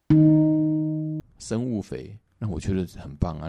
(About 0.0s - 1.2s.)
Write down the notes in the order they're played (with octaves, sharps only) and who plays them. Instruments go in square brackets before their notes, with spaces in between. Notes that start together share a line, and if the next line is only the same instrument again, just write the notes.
[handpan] D#3 D#4